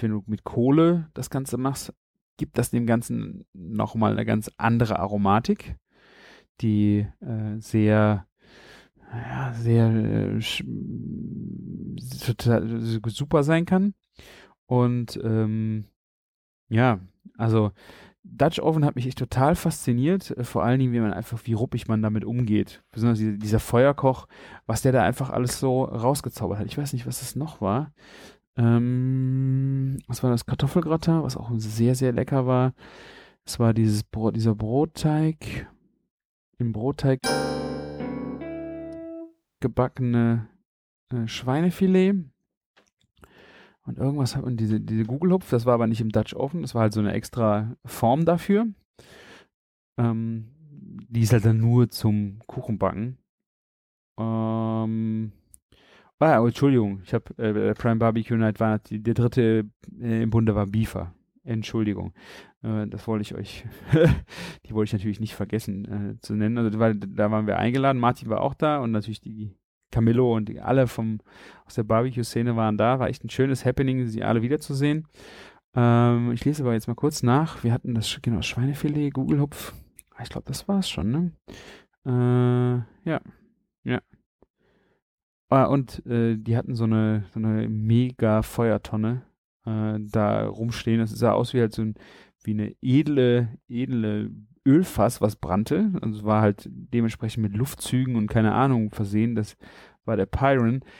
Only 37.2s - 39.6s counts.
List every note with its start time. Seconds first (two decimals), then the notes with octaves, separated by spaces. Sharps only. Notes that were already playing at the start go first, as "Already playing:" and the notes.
37.24 D2 C3 B3 A#4 G5
38.00 C#3 F#3 B3
38.41 E4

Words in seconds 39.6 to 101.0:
gebackene äh, Schweinefilet. Und irgendwas hat man diese, diese Gugelhupf, das war aber nicht im Dutch Oven, das war halt so eine extra Form dafür. Ähm, die ist halt dann nur zum Kuchenbacken. Ähm, Ah, oh, Entschuldigung, ich habe äh, Prime Barbecue Night war die, der dritte äh, im Bunde war Beefer. Entschuldigung, äh, das wollte ich euch, die wollte ich natürlich nicht vergessen äh, zu nennen. Also weil da waren wir eingeladen, Martin war auch da und natürlich die Camillo und alle vom aus der Barbecue-Szene waren da. War echt ein schönes Happening, sie alle wiederzusehen. Ähm, ich lese aber jetzt mal kurz nach. Wir hatten das genau Schweinefilet, Google Hupf. Ich glaube, das war's schon. Ne? Äh, ja, ja. Ah, und äh, die hatten so eine, so eine mega Feuertonne äh, da rumstehen. Das sah aus wie halt so ein, wie eine edle, edle Ölfass, was brannte. Also es war halt dementsprechend mit Luftzügen und keine Ahnung versehen. Das war der Pyron.